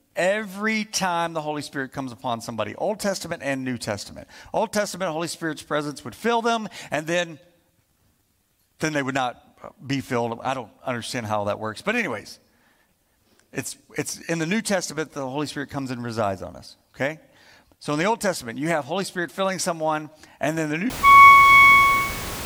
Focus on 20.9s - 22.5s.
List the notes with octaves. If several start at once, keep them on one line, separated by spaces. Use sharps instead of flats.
C#6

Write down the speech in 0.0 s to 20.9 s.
every time the Holy Spirit comes upon somebody, Old Testament and New Testament. Old Testament, Holy Spirit's presence would fill them, and then, then they would not be filled. I don't understand how that works. But, anyways, it's, it's in the New Testament the Holy Spirit comes and resides on us. Okay? So in the Old Testament, you have Holy Spirit filling someone, and then the New